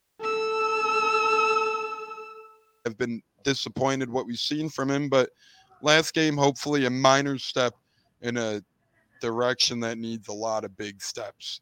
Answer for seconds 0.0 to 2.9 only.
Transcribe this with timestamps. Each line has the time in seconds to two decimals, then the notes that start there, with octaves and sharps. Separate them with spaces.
0.20 A4 E6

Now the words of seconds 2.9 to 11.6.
I've been disappointed what we've seen from him, but last game, hopefully, a minor step in a direction that needs a lot of big steps.